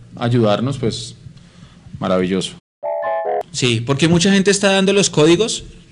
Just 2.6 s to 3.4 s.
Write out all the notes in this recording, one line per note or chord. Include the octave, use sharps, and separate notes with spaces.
D5 E5 G#5 A5
C#5 E5 G#5 C6 A6
G#4 B4 D#5 F5 F#5